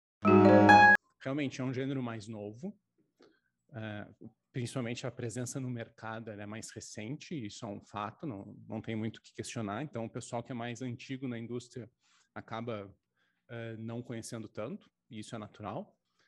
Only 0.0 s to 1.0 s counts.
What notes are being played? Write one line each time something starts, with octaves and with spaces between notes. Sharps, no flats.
G#2 G3 F#4
C5 D5
G#5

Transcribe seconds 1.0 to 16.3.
realmente é um gênero mais novo, uh, principalmente a presença no mercado é mais recente, isso é um fato, não, não tem muito o que questionar. Então, o pessoal que é mais antigo na indústria acaba uh, não conhecendo tanto e isso é natural,